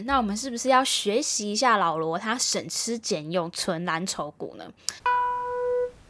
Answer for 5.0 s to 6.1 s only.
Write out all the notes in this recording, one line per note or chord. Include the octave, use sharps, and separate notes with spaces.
B4